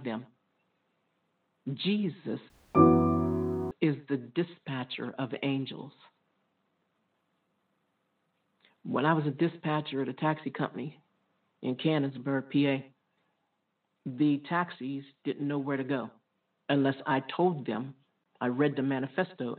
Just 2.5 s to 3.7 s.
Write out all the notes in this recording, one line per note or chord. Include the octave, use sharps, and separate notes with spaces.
F#2 E3 B3 D6